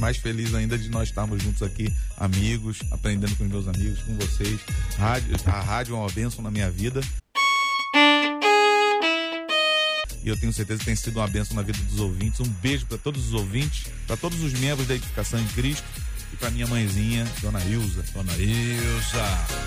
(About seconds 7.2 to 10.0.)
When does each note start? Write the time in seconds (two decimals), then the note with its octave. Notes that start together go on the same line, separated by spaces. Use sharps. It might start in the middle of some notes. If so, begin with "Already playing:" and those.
7.35 C#6
7.93 D4
8.41 G#4
9.02 E4
9.49 D#5